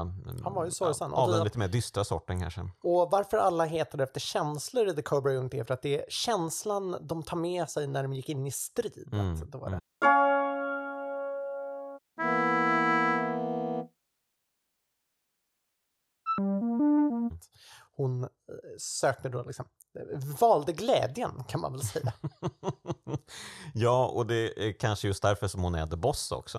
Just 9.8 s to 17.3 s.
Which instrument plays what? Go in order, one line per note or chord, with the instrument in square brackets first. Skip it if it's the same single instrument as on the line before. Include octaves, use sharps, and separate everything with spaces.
[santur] C#4 C#5 F5
[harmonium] E3 A#3 B3 [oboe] E4
[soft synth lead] E6
G3
A#3
D4
D4
A#3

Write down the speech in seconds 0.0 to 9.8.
mm, Han var ju sorgsen. Ja, av den lite mer dystra sorten kanske. Och varför alla heter efter känslor i The Cobra Unit är för att det är känslan de tar med sig när de gick in i strid. Att det var mm.